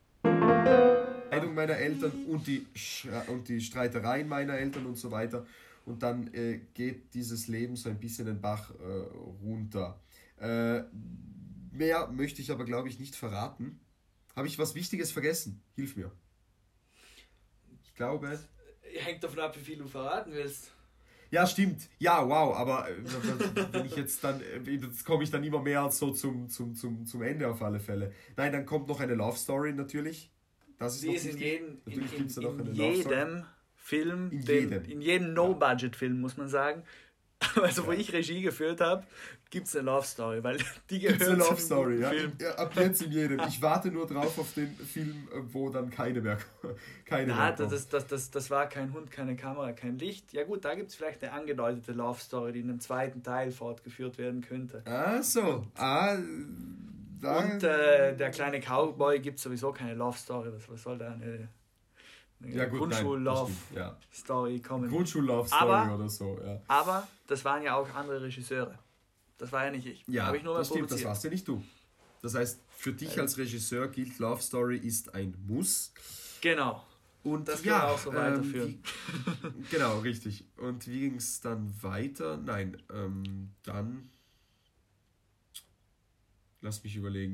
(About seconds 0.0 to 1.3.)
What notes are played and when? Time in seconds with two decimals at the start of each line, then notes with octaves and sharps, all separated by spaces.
0.24 E3 G#3 A#3 C#4 F4 A4
0.42 A3
0.48 A#3
0.66 C4
0.71 B3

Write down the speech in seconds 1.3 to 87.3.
Scheidung meiner Eltern und die, und die Streitereien meiner Eltern und so weiter. Und dann äh, geht dieses Leben so ein bisschen den Bach äh, runter. Äh, mehr möchte ich aber, glaube ich, nicht verraten. Habe ich was Wichtiges vergessen? Hilf mir. Ich glaube. Hängt davon ab, wie viel du verraten willst. Ja, stimmt. Ja, wow, aber äh, wenn ich jetzt dann, äh, jetzt komme ich dann immer mehr so zum, zum, zum, zum Ende auf alle Fälle. Nein, dann kommt noch eine Love Story natürlich. Das ist, Die ist in, jeden, natürlich in, in, in jedem Film, in den, jedem, in jedem No-Budget-Film, muss man sagen, also, wo ich Regie geführt habe, gibt es eine Love Story, weil die gehört gibt's eine Love Story, ja? ja? Ab jetzt in jedem. Ich warte nur drauf auf den Film, wo dann keine mehr, keine Na, mehr kommt. Das, das, das, das war kein Hund, keine Kamera, kein Licht. Ja gut, da gibt es vielleicht eine angedeutete Love Story, die in einem zweiten Teil fortgeführt werden könnte. Ah, so. Ah, Und äh, der kleine Cowboy gibt sowieso keine Love Story. Was, was soll da eine ja, Grundschul-Love-Story ja. kommen. Grundschul-Love-Story oder so, ja. Aber das waren ja auch andere Regisseure. Das war ja nicht ich. Ja, ich nur das stimmt, das warst ja nicht du. Das heißt, für dich als Regisseur gilt Love Story ist ein Muss. Genau. Und das ja, auch so weiterführen. Ähm, wie, genau, richtig. Und wie ging es dann weiter? Nein, ähm, dann Lass mich überlegen.